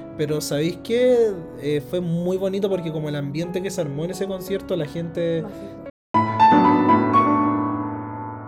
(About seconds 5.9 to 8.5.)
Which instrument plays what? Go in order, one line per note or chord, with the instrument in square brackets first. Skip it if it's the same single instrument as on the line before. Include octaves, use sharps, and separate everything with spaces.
[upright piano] A2 B5
A5
F#3 B3 D4
B5
A2 B5
C#6
D4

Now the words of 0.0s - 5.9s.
Pero sabéis que fue muy bonito porque como el ambiente que se armó en ese concierto, la gente, Mágico.